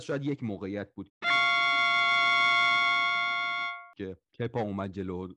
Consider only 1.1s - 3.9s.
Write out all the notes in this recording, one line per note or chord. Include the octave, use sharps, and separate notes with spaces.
F5 C#6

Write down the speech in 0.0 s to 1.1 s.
شاید یک موقعیت بود